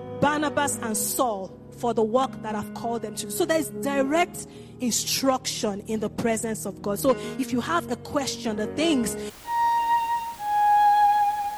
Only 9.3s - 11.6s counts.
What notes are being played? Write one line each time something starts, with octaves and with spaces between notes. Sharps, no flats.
A#5
G#5